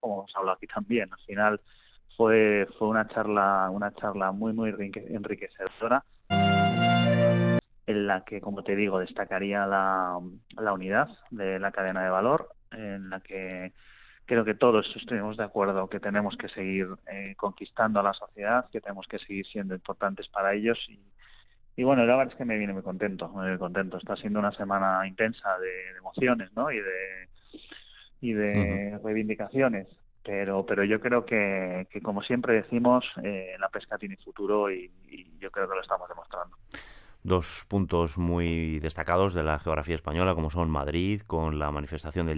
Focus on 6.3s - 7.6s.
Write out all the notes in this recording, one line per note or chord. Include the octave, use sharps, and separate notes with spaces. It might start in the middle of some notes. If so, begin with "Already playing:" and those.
Already playing: G2 E3 G3 F5
A#2 F3 F5
D5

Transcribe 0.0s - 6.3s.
Como hemos hablado aquí también. Al final fue, fue una charla, una charla muy, muy enriquecedora